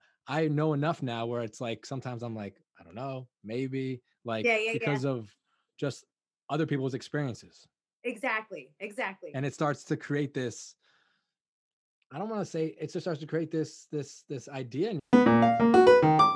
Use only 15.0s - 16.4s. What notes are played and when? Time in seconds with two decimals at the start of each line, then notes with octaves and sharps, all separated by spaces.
15.13 B3
15.26 A#2
15.42 F5
15.60 A#3
15.74 F#4
15.87 B4
16.02 D#3
16.19 D6